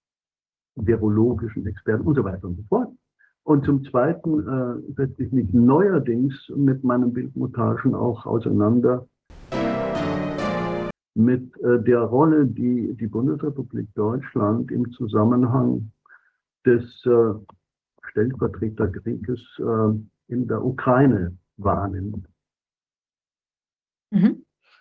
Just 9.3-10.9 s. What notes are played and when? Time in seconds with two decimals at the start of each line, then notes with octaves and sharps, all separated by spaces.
9.52 C3 E3 G3 A#3 E5
9.95 F#2 D3 F#3 D#5
10.38 A#2 F3 G#3 D5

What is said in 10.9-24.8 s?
mit äh, der Rolle, die die Bundesrepublik Deutschland im Zusammenhang des äh, Stellvertreterkrieges äh, in der Ukraine wahrnimmt. Mhm.